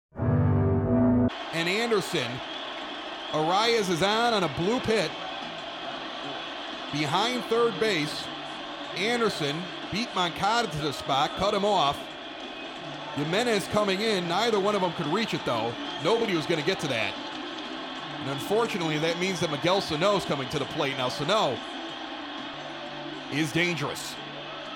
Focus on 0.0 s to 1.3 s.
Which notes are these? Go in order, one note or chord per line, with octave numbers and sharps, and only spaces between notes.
E2 G2 A#2 D3
A1 E2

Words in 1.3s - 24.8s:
and Anderson. Arraez is on on a bloop hit. behind third base. Anderson beat Moncada to the spot, cut him off. Jimenez coming in. Neither one of them could reach it, though. Nobody was going to get to that. And unfortunately, that means that Miguel Sano is coming to the plate. Now, Sano is dangerous.